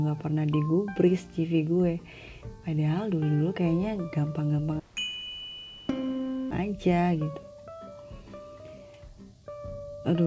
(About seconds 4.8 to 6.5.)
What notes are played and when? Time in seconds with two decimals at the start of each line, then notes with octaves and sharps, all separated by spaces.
4.97 D#7 F#7
5.89 C4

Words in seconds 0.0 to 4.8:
nggak pernah digubris CV gue padahal dulu dulu kayaknya gampang-gampang